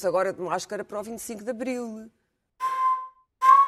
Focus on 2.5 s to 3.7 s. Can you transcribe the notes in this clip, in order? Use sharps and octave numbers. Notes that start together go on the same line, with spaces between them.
C6
C6
C#6